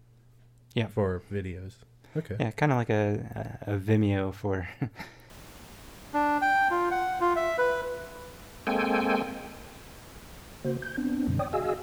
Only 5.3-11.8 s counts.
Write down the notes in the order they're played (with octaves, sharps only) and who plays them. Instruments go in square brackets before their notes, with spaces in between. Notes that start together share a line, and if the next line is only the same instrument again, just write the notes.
[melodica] D4
G5
F4
F#5
F4
E5
B4
[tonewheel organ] G#3 A#3 C4 A4 G5 G#5
C#3 A#3 F#4 C5
G6
B3 C4 D4
F#2 B2 D3 G3
C#5 D5 G5 D#6
F#4 G#4 D#5 F5 G#5 E6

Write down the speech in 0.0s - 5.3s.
Yeah. For videos. Okay. Yeah, kind of like a, a a Vimeo for